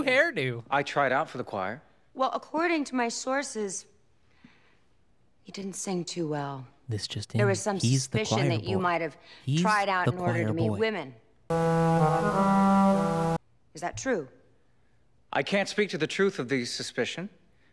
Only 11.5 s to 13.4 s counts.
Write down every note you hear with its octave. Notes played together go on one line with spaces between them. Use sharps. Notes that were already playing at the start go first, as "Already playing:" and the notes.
Already playing: E3
D#3
E3
G#3
G3
E3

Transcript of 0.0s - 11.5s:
hairdo. I tried out for the choir. Well, according to my sources, you didn't sing too well. This just There in. was some He's the suspicion choir that you boy. might have He's tried out the in order to choir meet boy. women.